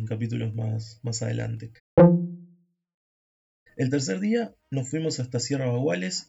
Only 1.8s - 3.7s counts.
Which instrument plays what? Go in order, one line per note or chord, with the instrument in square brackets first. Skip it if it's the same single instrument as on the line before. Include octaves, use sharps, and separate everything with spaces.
[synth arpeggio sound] E3 F3